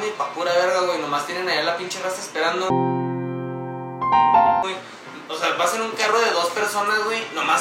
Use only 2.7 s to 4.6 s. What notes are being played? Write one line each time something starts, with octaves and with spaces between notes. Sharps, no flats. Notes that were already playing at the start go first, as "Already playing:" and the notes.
Already playing: C3 F3 C4 G5 A#5
C6
G5 A#5
F5 A5
F5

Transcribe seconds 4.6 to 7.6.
güey. O sea, vas en un carro de dos personas, güey. Nomás